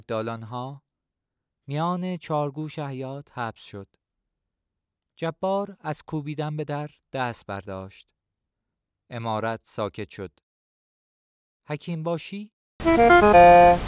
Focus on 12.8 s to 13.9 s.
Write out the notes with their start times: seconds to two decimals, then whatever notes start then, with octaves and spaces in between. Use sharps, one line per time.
12.86 E4
12.97 A#3
13.09 F4
13.21 G#3
13.33 F3